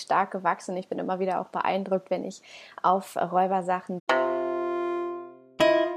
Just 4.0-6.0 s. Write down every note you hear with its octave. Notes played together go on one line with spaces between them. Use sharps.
C3 F4
E4 F4 D#5